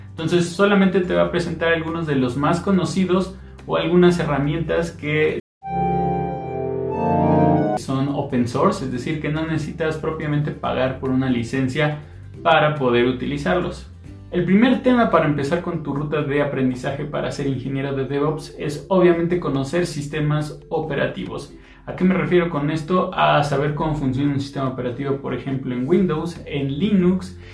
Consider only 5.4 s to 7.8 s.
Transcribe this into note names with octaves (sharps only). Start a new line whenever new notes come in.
D2 C#3 F3 G5
F2 C3 E3
F#2 D3 F3 A#3 D#4 A5
G5
G#5
G5
A2 E3 G#3 F#5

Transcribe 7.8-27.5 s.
son open source, es decir, que no necesitas propiamente pagar por una licencia para poder utilizarlos. El primer tema para empezar con tu ruta de aprendizaje para ser ingeniero de DevOps es obviamente conocer sistemas operativos. ¿A qué me refiero con esto? A saber cómo funciona un sistema operativo, por ejemplo, en Windows, en Linux,